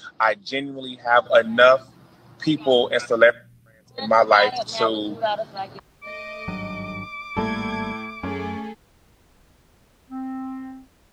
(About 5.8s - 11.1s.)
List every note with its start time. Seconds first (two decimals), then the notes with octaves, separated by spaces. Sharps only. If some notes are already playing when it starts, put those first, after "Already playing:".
6.03 A3 D#5 D6
6.48 G#1 G2 F#3
7.37 G#1 A2 G3 A#3 A4 G#6
8.23 F#2 A3 C#4 G#4 A4
10.09 C4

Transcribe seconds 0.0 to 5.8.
I genuinely have enough people and celebrities in my life to